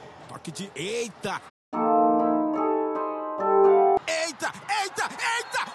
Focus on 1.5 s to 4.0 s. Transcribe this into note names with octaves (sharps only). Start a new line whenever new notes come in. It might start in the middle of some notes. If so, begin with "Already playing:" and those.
D#3 F3 A#3 A4
D#4 E4 B5
G#4 A4 C#5
C5 D#5 B5 C6
G3 A4
G4 B4 F5 F#5